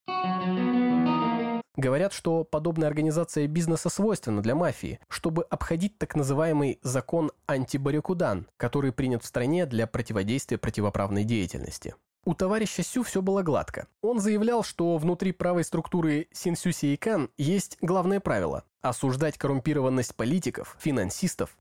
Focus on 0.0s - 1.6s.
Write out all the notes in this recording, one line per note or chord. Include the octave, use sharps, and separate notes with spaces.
F#4
F#3
F#3
B3
B3
E3
D#4
A#3
A#3